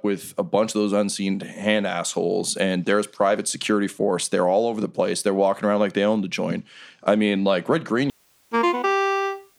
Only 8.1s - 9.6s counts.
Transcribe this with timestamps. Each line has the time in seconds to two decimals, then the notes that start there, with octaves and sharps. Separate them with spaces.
8.53 A#3
8.63 F4
8.73 B3
8.84 G4